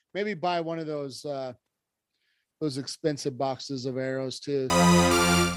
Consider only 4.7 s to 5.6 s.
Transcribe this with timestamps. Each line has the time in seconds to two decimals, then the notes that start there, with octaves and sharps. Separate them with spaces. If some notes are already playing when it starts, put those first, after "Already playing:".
Already playing: F2 F3 B5 D#6
5.11 D6 F6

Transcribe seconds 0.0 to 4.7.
maybe buy one of those uh, those expensive boxes of arrows too.